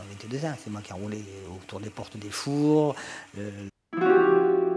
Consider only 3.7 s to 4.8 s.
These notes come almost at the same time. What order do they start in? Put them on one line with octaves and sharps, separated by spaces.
E4 F3 F#4 C#4 G4